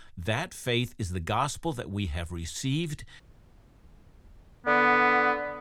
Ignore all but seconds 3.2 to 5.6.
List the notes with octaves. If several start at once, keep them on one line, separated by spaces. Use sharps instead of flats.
D3 B3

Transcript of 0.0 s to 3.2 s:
That faith is the gospel that we have received